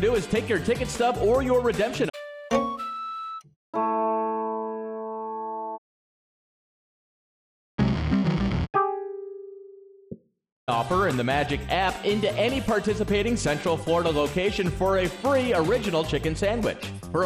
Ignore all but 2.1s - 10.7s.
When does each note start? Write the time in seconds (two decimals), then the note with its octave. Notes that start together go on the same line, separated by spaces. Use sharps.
2.14 D5
2.51 A#3 C4 C#4 C#6
2.78 E6
3.74 A3 E4
7.79 C2 C3 F#3 G#3
7.94 D1 D#2
8.11 G3 C4
8.24 D#3 E3 F#3
8.37 A#1 G3
8.50 F1 B1 E2
8.74 G4 G#4 G#5